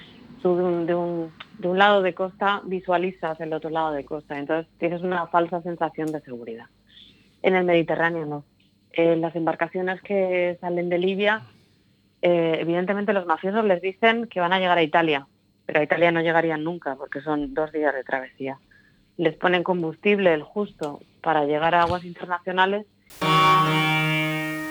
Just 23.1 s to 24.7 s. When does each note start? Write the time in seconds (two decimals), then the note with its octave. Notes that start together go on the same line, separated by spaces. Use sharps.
23.21 D#3 F#3
23.66 D#3